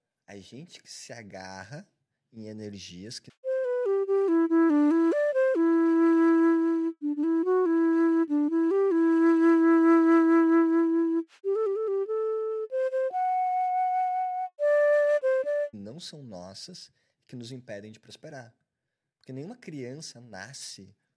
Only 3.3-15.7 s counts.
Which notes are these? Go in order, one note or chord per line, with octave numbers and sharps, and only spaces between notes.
C5
B4
G4
G4
E4
E4
D4
E4
D5
C5
E4
D4
D4
E4
F#4
E4
D4
E4
G4
E4
G4
A4
G4
A4
G4
A4
C5
C5
F#5
D5
C5
D5